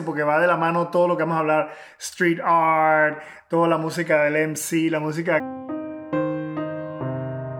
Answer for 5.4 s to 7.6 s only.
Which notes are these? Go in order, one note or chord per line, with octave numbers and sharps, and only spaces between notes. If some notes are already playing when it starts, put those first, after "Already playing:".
Already playing: C4
D#4
D#3 C5
D#4
C3